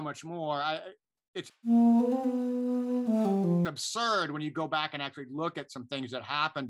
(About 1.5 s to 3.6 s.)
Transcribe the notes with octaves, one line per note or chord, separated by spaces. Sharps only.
A#3
B3
C4
B3
A3
G3
F3